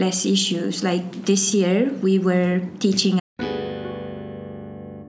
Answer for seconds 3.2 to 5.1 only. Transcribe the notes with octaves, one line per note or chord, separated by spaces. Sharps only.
D2 G2 B3 G#4
F#4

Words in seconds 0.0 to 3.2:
less issues. Like this year, we were teaching